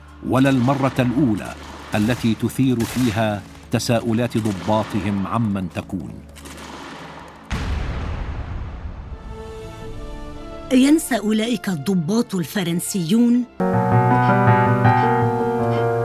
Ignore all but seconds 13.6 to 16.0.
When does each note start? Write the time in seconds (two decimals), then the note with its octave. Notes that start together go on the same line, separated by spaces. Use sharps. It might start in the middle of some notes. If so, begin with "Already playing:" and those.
Already playing: F#3 A#3 G5
13.73 B2
13.92 B2
14.11 B3
14.29 G3
14.47 B2
14.66 B2
14.85 B2 G5
15.03 A#3
15.22 B2
15.40 A#3
15.59 A#2
15.77 A#3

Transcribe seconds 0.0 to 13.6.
ولا المرة الأولى التي تثير فيها تساؤلات ضباطهم عمن تكون. ينسى أولئك الضباط الفرنسيون